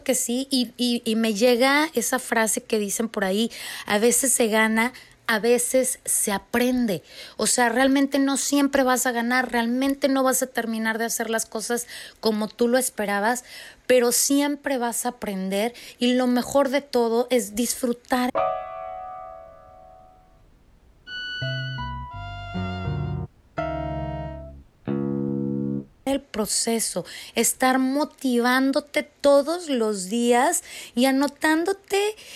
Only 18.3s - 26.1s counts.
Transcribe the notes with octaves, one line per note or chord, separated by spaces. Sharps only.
C#5 D#5 E5 F#5 D6 D#6
F#6
C3 E5
C2 A#3 B5
G1 F5
F#2 F#3
C#2 A#2 D3
C#2 D#3 D#4 E5 F5
C#2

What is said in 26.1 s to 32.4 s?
el proceso, estar motivándote todos los días y anotándote